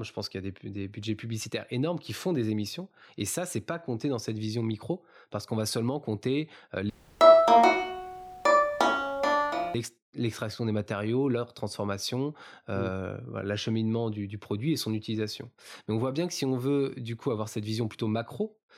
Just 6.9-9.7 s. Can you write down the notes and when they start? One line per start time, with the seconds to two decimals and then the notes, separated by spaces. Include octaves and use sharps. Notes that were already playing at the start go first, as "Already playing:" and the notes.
7.21 E5
7.48 A#3
7.63 F#4
8.45 D5
8.81 C#4
9.23 D4
9.52 F3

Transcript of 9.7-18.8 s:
l'extraction des matériaux, leur transformation, euh, l'acheminement du, du, produit et son utilisation. Mais on voit bien que si on veut du coup avoir cette vision plutôt macro,